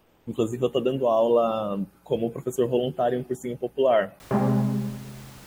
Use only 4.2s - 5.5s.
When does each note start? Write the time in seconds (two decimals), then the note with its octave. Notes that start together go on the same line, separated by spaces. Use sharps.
4.31 C3 G3 G#3